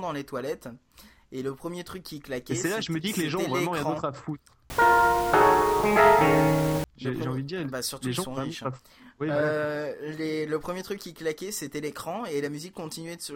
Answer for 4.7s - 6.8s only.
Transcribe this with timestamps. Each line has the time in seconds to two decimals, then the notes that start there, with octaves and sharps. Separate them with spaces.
4.78 F4 A#4
5.33 D#4 F#4 G#4 A4 C#5
5.83 G#3
5.96 G#4 A4 E5 F5 A5 A#5
6.21 D#3 C#4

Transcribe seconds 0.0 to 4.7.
dans les toilettes. Et le premier truc qui claquait. Et c'est là, je me dis que les gens ont vraiment rien d'autre à foutre.